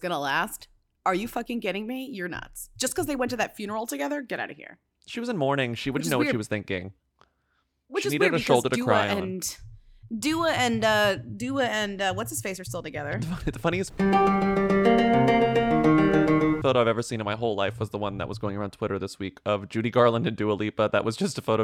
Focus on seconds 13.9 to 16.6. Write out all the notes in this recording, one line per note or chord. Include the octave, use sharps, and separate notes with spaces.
G3
G4
G3
G3
G3
G3
A#3
A#3
C3
A#3
A#3
A#3
D#3
D#3
G3
D#3
D#3
D#3